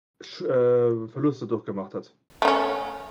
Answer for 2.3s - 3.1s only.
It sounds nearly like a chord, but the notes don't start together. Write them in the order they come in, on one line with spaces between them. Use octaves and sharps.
A3 D#4 C#4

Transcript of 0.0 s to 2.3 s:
äh, Verluste durchgemacht hat.